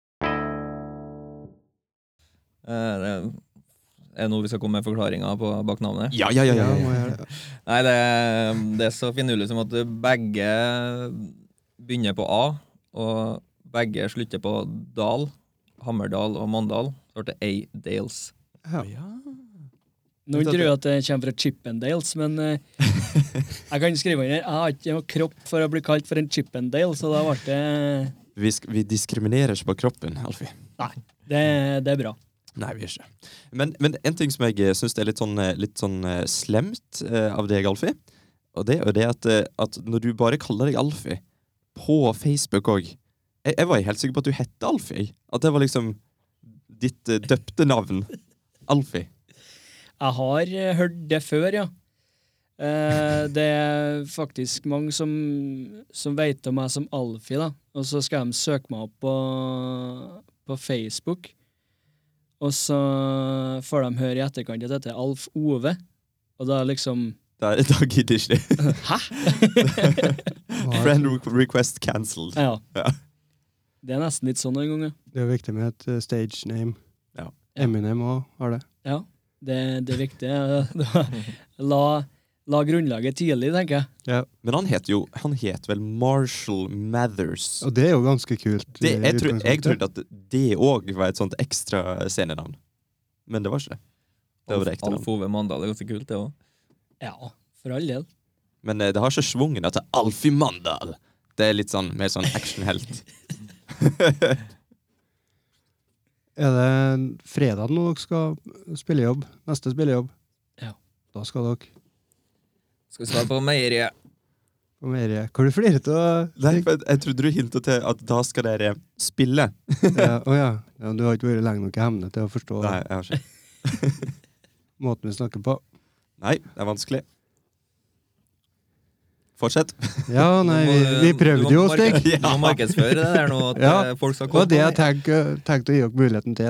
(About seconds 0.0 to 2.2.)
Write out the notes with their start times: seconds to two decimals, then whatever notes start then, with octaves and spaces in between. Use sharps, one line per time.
0.21 D2 E4 D#5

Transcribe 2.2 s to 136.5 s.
Eh, det er det noe vi skal komme med forklaringer på bak navnet? Ja, ja, ja. ja. Nei, det, det er så finurlig som at begge begynner på A, og begge slutter på Dal. Hammerdal og Mandal. Så ble det A-Dales. Ja. Noen tror at det kommer fra Chippendales, men eh, jeg kan skrive under. Jeg har ikke noe kropp for å bli kalt for en Chippendale, så da ble det Vi, vi diskriminerer ikke på kroppen, Alfie. Nei, det, det er bra. Nei, vi gjør ikke. Men, men en ting som jeg syns er litt sånn, eh, litt sånn eh, slemt eh, av deg, Alfie, og det er jo det at, eh, at når du bare kaller deg Alfie på Facebook òg jeg, jeg var helt sikker på at du het Alfie. At det var liksom ditt eh, døpte navn. Alfie. Jeg har eh, hørt det før, ja. Eh, det er faktisk mange som, som vet om meg som Alfie, da. Og så skal de søke meg opp på, på Facebook. Og så får de høre i etterkant at dette er Alf Ove. Og da liksom Da, da gidder ikke de. Hæ?! Friend request cancelled. Ja. Ja. Det er nesten litt sånn noen ganger. Det er viktig med et eh, stage name. Ja. Eminem òg har det. Ja. Det, det er viktig. La, la grunnlaget tidlig, tenker jeg. Ja. Men han het jo Han het vel Marshall Mathers. Og det er jo ganske kult. Det, jeg, tro, jeg trodde at det òg var et sånt ekstra scenenavn. Men det var ikke det. Det var det ekte Alf. Ove Mandal er ganske kult, det òg. Ja, for all del. Men eh, det har ikke svungen til Alfie Mandal. Det er litt sånn mer sånn actionhelt. Er det fredag når dere skal spille jobb? Neste spillejobb? Ja. Da skal dere Skal vi svare på meieriet? på Meieriet. Hva du flirer av? Nei, for jeg trodde du hintet til at da skal dere spille. ja, å ja. ja. Du har ikke vært lenge nok i emnet til å forstå Nei, jeg har ikke. måten vi snakker på. Nei, det er vanskelig. Fortsett. Ja, nei, vi, vi prøvde jo, marked- Stig. Du må markedsføre det der nå, at Ja, eh, folk skal komme. Det var det jeg tenkte, å gi dere muligheten til.